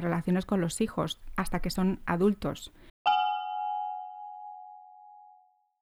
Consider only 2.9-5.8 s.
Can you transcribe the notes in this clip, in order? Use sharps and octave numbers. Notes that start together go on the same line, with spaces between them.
F#5 G#5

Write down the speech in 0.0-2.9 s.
relaciones con los hijos, hasta que son adultos.